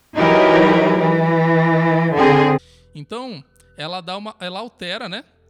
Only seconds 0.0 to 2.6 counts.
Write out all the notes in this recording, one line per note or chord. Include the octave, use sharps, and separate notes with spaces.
E3 F#3 D#4 E4 G4 A#4
E3
D3 C4 G#4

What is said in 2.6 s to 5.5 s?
Então, ela dá uma, ela altera, né,